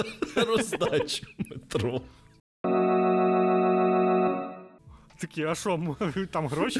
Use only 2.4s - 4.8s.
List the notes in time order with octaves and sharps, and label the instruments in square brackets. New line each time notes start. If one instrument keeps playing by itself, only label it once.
[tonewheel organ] F#3 A#3 C#4 F#4 D#5 E5